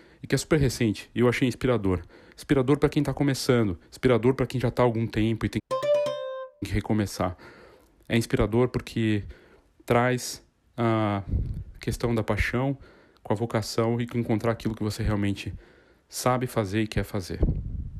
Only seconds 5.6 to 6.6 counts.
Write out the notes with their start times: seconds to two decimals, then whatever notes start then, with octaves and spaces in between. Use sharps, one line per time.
5.71 C5
5.83 D5
5.94 B4
6.06 C5